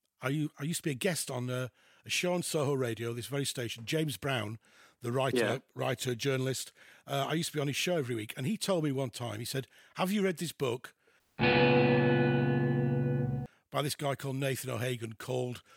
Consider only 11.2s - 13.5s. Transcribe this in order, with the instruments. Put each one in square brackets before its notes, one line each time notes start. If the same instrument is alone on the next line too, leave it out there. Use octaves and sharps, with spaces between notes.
[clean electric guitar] C#2 A#2 B3